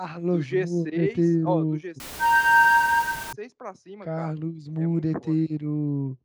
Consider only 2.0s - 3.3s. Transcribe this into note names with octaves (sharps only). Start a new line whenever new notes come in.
A#5 G6